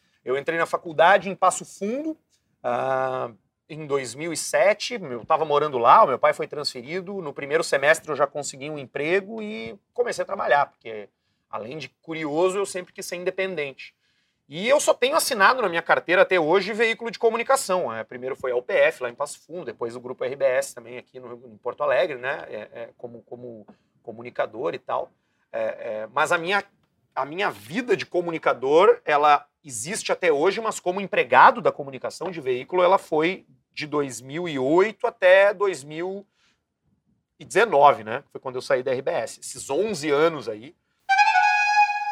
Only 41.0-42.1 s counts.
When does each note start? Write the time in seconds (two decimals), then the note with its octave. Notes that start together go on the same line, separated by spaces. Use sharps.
41.09 G5
41.17 G#5
41.25 A5
41.33 F#5
41.41 G#5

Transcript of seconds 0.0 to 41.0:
Eu entrei na faculdade em Passo Fundo uh, em 2007. Eu estava morando lá, o meu pai foi transferido. No primeiro semestre eu já consegui um emprego e comecei a trabalhar, porque além de curioso, eu sempre quis ser independente. E eu só tenho assinado na minha carteira até hoje veículo de comunicação. É, primeiro foi a UPF, lá em Passo Fundo, depois o Grupo RBS também aqui no, em Porto Alegre, né? É, é, como, como comunicador e tal. É, é, mas a minha, a minha vida de comunicador, ela existe até hoje, mas como empregado da comunicação de veículo, ela foi de 2008 até 2019, né? Foi quando eu saí da RBS. Esses 11 anos aí